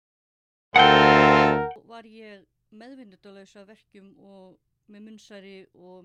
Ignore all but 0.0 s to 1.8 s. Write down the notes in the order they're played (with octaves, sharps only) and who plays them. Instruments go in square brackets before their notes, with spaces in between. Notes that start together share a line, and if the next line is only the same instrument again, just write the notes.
[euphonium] D2 [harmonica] C4 F4 A4 [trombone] A#4 [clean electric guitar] F#5 G5